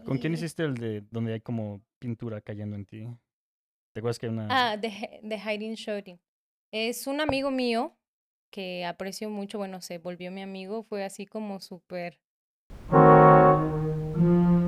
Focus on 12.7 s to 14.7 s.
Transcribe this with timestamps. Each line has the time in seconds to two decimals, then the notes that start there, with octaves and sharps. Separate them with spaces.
12.91 D#3 A3 C4 F#4 A#4 C#5
14.18 F3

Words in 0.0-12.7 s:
¿con quién hiciste el de donde hay como pintura cayendo en ti? ¿Te acuerdas que hay una... Ah, de, He- de Hiding Shooting. Es un amigo mío que aprecio mucho, bueno, se volvió mi amigo, fue así como súper